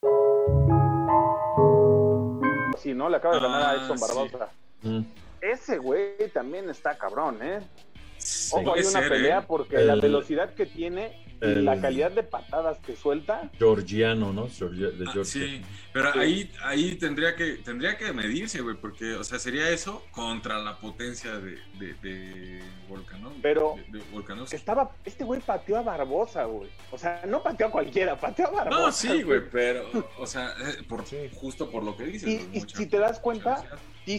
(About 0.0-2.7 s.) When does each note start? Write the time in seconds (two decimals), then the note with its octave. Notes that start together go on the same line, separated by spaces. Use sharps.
0.03 G#4 C#5 E5 B5
0.47 D#2 G#2 C#3
0.68 E4 G#5 D#6
1.08 D#5 A5 B5 C6
1.57 G#2 D3 B3 G#4 D#5 C#6
2.41 C4 D4 C6 G6 C#7